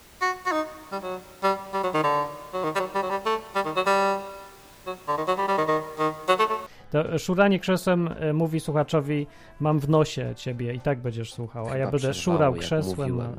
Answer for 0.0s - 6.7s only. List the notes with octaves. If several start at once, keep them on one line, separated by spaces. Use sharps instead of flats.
F#4
F#4
D#4
G3
F#3
G3
G3
F#3
D#3
D3
F#3
D#3
G3
F#3
G3
F#3
G3
A3
G3
D#3
F#3
G3
F#3
D3
D#3
F#3
G3
G3
D#3
D#3
D#3
F#3
A3
A3